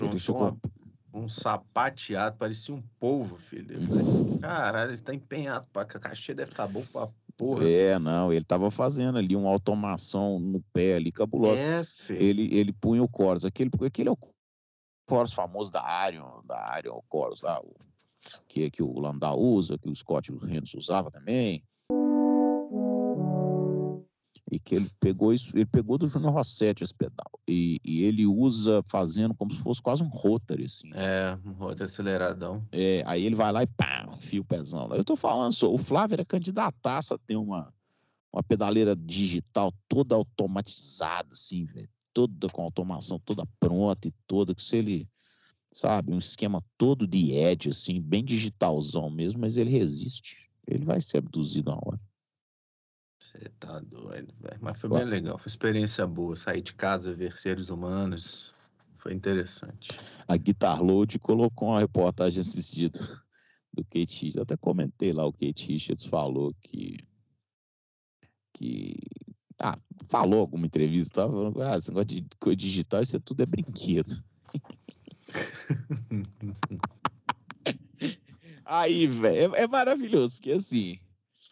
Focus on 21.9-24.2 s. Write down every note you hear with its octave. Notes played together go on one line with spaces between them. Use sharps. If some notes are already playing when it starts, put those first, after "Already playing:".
Already playing: B3 D4
G#3 B3
D3 F#3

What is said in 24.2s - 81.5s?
e que ele pegou isso, ele pegou do Junior Rossetti esse pedal, e, e, ele usa fazendo como se fosse quase um rotary, assim. É, um rotary aceleradão. É, aí ele vai lá e pá, enfia o pezão. Eu tô falando só, o Flávio era candidataço a ter uma, uma pedaleira digital toda automatizada, assim, velho, toda com automação, toda pronta e toda, que se ele sabe? Um esquema todo de edge, assim, bem digitalzão mesmo, mas ele resiste. Ele vai ser abduzido na hora. Você tá doido, velho. Mas foi bem legal, foi experiência boa. Sair de casa, ver seres humanos, foi interessante. A Guitar Load colocou uma reportagem assistida do Kate Richards. Eu até comentei lá, o Kate Richards falou que. Que ah, falou alguma entrevista, tava falando, ah, esse negócio de digital, isso é tudo é brinquedo. Aí, velho, é, é maravilhoso, porque assim,